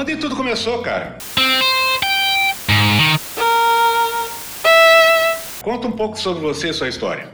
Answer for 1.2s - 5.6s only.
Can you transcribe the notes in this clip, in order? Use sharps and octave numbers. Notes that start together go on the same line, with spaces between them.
C4
C5
G5
G#2
D#3
A#4
E5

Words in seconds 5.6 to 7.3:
Conta um pouco sobre você e sua história.